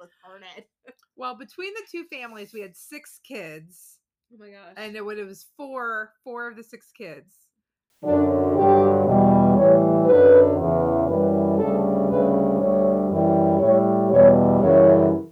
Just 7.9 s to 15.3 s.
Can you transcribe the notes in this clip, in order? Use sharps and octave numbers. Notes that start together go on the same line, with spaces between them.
F#2 D3 F#3 D4
G2 D3 F#3 G4
E2 B2 G3
A2 E3 G3 C#5
F#2 D3 F#3 B4
E2 C#3 E3
F#2 E3 G3 B4
D2 C#3 G3 A4
D2 C#3 G3 B4
D2 D3 G3 C#5
F#2 E3 G3
A2 G3 C#5
E2 B2 G3 C#5
F#2 C#3 E3 G3 C#5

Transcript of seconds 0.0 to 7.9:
Let's burn it. Well, between the two families, we had six kids, Oh my gosh. and it, would- it was four. Four of the six kids